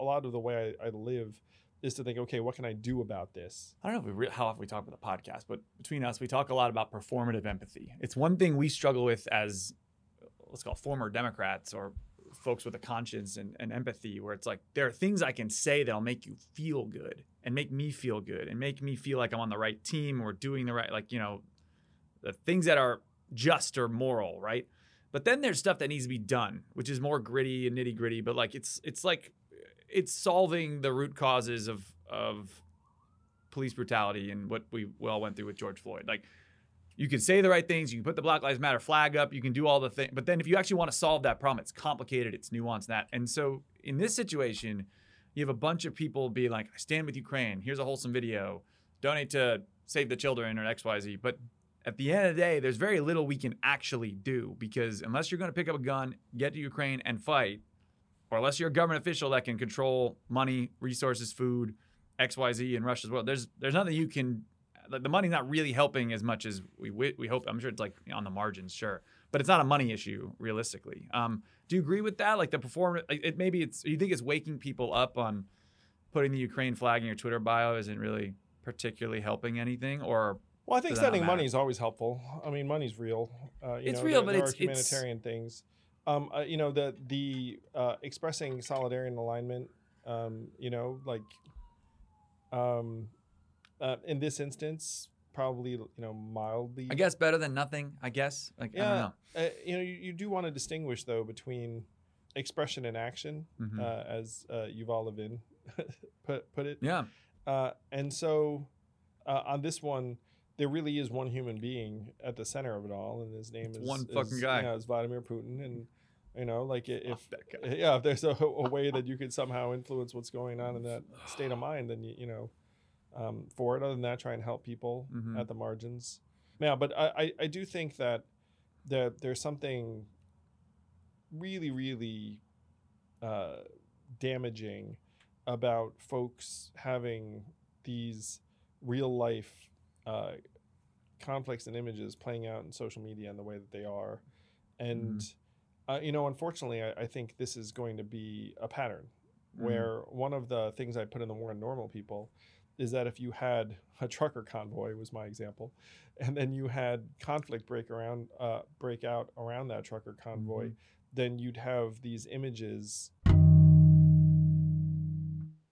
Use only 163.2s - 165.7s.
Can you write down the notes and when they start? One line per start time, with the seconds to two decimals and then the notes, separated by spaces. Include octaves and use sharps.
163.26 F#2 D#3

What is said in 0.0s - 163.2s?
lot of the way I, I live is to think, okay, what can I do about this? I don't know if we re- how often we talk about the podcast, but between us, we talk a lot about performative empathy. It's one thing we struggle with as let's call it former Democrats or folks with a conscience and, and empathy, where it's like there are things I can say that'll make you feel good and make me feel good and make me feel like I'm on the right team or doing the right, like you know, the things that are just or moral, right? But then there's stuff that needs to be done, which is more gritty and nitty gritty. But like it's it's like it's solving the root causes of of police brutality and what we all went through with George Floyd. Like you can say the right things, you can put the Black Lives Matter flag up, you can do all the things, but then if you actually want to solve that problem, it's complicated, it's nuanced, that. And so in this situation, you have a bunch of people be like, I stand with Ukraine, here's a wholesome video, donate to save the children or XYZ. But at the end of the day, there's very little we can actually do because unless you're going to pick up a gun, get to Ukraine and fight, or unless you're a government official that can control money, resources, food, XYZ in Russia as well, there's there's nothing you can. Like the money's not really helping as much as we we, hope. I'm sure it's like on the margins, sure, but it's not a money issue realistically. Um, do you agree with that? Like the performance, it maybe it's you think it's waking people up on putting the Ukraine flag in your Twitter bio isn't really particularly helping anything, or Well, I think Does that not sending money is always helpful. I mean, money's real. Uh, you It's know, real, there, but there it's- humanitarian things. Um, uh, you know, the the uh, expressing solidarity and alignment. Um, you know, like um, uh, in this instance, probably you know mildly. I guess better than nothing. I guess like I don't Yeah, know. uh, you know, you, you do want to distinguish though between expression and action, Mhm. uh, as uh, Yuval Levin put put it. Yeah, Uh, and so uh, on this one, there really is one human being at the center of it all, and his name is one is- fucking guy. Yeah, it's Vladimir Putin, and you know, like if yeah, if there's a, a way that you could somehow influence what's going on in that state of mind, then you you know, um, for it. Other than that, try and help people Mhm. at the margins. Yeah, but I, I, I do think that that there's something really really uh, damaging about folks having these real life uh, conflicts and images playing out in social media in the way that they are. And, uh, you know, unfortunately, I, I think this is going to be a pattern where one of the things I put in the war on normal people is that if you had a trucker convoy was my example, and then you had conflict break around uh, break out around that trucker convoy, then you'd have these images